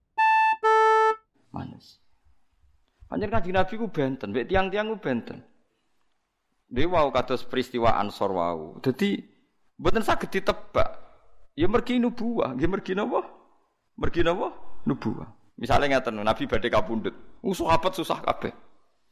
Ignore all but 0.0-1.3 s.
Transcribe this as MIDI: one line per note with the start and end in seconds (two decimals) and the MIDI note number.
0.18 0.52 81
0.64 1.10 69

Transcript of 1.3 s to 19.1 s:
manusia. Panjen kanjeng Nabi ku benten, mbek tiang-tiang ku benten. Dewa kados peristiwa Ansor wau. Dadi mboten saged ditebak. Ya mergi nubuah, nggih mergi napa? Mergi napa? Nubuah. Misalnya ngeten Nabi badhe kapundhut. Uh sahabat susah kabeh.